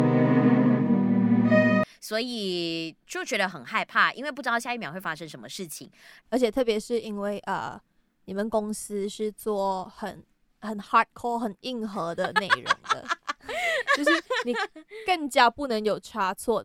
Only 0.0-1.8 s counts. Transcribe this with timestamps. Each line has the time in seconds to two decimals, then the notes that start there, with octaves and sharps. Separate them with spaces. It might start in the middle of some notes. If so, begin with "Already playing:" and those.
Already playing: C3 D#3 G#3 B3
0.87 A#2 G3 B3
1.47 D#5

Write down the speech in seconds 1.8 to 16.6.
所以就觉得很害怕，因为不知道下一秒会发生什么事情。而且特别是因为呃，你们公司是做很 很 hardcore、很硬核的内容的，就是你更加不能有差错。